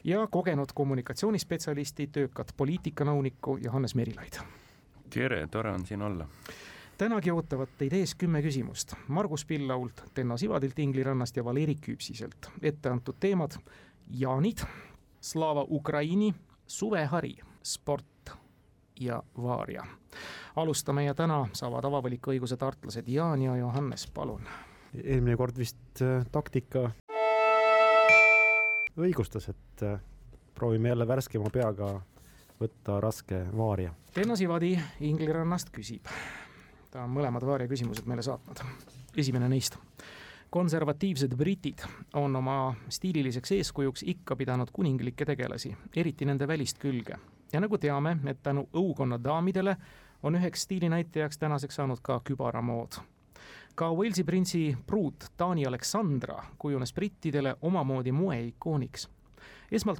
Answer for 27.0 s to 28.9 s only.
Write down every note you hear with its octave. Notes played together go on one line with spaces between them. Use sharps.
A4 E5
D7